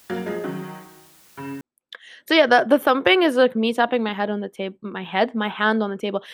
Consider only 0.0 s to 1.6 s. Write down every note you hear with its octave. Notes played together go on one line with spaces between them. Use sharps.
F#3 A#3
F3 G#3
D#3 F#3
C#3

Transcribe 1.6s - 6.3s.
So yeah, the, the thumping is like me tapping my head on the table, my head, my hand on the table.